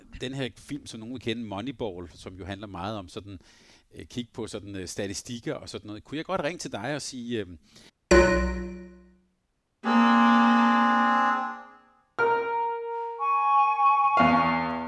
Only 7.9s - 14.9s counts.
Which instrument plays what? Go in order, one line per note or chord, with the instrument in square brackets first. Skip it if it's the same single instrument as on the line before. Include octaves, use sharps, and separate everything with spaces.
[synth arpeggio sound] B1 F#3 F4 F#6 A#6 D7
[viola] A#3 [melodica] C4 D4 G#4
[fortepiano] A#4 F6
[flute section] G#5 C#6
[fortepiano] E2 F5